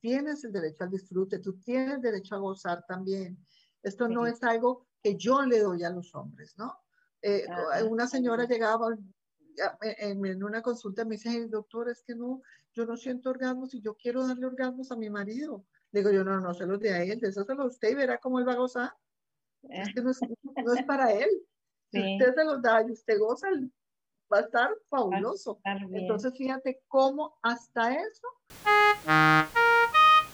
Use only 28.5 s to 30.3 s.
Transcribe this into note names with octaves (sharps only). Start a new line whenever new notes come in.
G#4
D#3
A#4
D#5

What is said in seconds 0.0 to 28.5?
tienes el derecho al disfrute, tú tienes derecho a gozar también. Esto sí. no es algo que yo le doy a los hombres, ¿no? Eh, ah, una señora sí. llegaba en, en, una consulta me dice, hey, doctor, es que no, yo no siento orgasmos y yo quiero darle orgasmos a mi marido. Digo yo, no, no se los dé a él, de eso se los usted y verá cómo él va a gozar. Eh. Es que no es, no es para él. Si sí. usted se los da y usted goza, va a estar fabuloso. A estar Entonces, fíjate cómo hasta eso